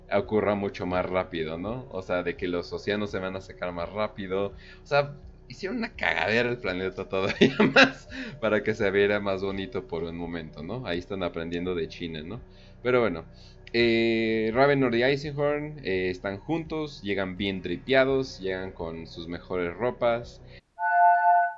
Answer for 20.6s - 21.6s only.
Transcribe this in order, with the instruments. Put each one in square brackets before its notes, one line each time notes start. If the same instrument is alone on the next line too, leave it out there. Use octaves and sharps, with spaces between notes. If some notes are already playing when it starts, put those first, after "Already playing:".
[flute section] F5 A5 F#6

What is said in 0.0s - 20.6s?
ocurra mucho más rápido, ¿no? O sea, de que los océanos se van a secar más rápido. O sea, hicieron una cagadera el planeta todavía más para que se viera más bonito por un momento, ¿no? Ahí están aprendiendo de China, ¿no? Pero bueno, eh, Ravenor y Eisenhorn eh, están juntos, llegan bien tripeados, llegan con sus mejores ropas